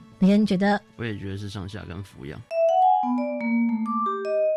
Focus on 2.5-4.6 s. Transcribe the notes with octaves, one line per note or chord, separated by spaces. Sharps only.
E5
F#5
G#5
B3
D5
A#3
A3
D6
G4
D#5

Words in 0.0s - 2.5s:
你人觉得？我也觉得是上下跟俯仰。